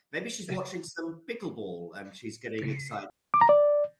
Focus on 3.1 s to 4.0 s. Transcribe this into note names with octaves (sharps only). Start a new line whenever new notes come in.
D6
A#5
D5